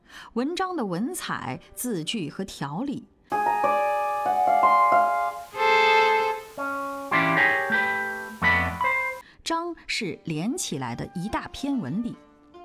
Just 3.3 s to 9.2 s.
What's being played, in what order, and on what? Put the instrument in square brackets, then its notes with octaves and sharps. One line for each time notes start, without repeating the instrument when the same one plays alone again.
[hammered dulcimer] G#4
A#5
D5
F#5
F5
C6
F5
[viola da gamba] G#4 A4 C5
[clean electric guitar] C#4
E3 C#4 D4 E4 F4 G4
G4 G#4 A#4 C#5 G#5
A3 G4 B4
F2 A3 B3 D4 B5
C5 B5